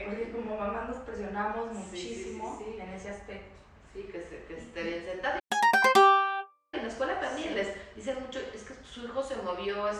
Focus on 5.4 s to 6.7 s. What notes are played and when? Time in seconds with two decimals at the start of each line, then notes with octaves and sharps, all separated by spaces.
5.52 G#5
5.62 A#5
5.73 G5
5.84 C5
5.95 G4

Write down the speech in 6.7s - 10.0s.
Y en la escuela también les dicen mucho, es que su hijo se movió, es